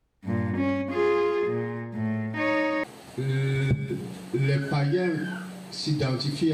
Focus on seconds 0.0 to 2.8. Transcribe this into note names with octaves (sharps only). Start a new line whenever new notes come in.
G2 A#2
C#4
F4 G#4
A#2
A2
D#4 C#5